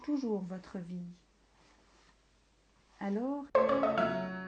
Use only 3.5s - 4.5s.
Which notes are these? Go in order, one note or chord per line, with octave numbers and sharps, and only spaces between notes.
A3 C5
C#4 C#5
A3 D#5
F#3 E5